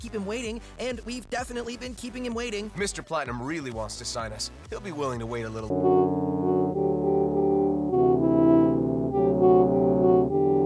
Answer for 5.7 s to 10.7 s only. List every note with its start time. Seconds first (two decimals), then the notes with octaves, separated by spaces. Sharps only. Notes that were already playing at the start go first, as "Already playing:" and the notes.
Already playing: F#2 D3 F#3
5.82 F#4
6.42 F#4
6.71 D2 D3 F#3 G4
7.02 G4
7.31 G4
7.91 D2 C3 E3 F#4
8.21 E4
9.10 D2 C3 F#3 G4
9.41 F#4
9.70 G4
10.00 F#4
10.30 E2 D3 F#3 G4